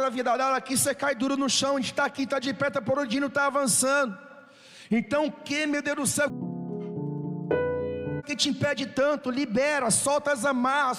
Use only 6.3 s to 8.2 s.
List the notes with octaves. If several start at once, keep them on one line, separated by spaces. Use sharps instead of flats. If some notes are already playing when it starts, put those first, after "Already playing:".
Already playing: C#3 F3 G#3 B3
F3
G#3
D3
F3
F2 B4
G#3
D3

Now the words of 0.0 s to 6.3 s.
da vida dela aqui, você cai duro no chão, a gente está aqui, está de pé, está por onde não está avançando. Então, o que, meu Deus do céu,